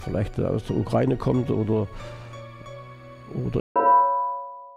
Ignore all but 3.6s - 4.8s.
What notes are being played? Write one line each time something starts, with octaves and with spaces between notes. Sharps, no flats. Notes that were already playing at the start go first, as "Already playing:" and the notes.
A#4 C#5 F5 B5